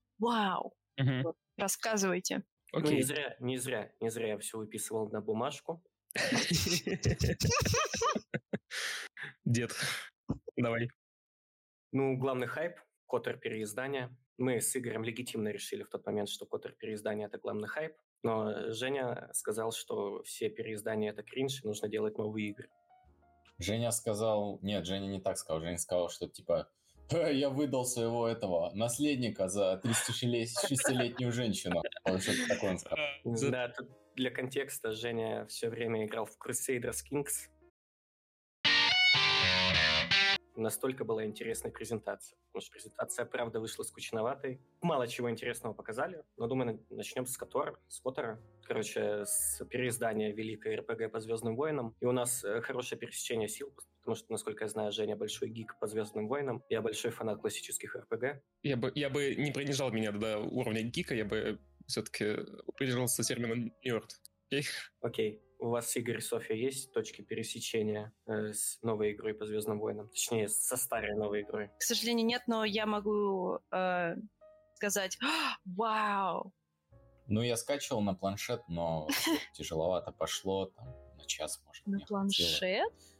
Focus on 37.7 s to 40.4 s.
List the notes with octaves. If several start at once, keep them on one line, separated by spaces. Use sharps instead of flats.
D4 A#4
F5 F#5
D3 G4
F#2
D#2
G3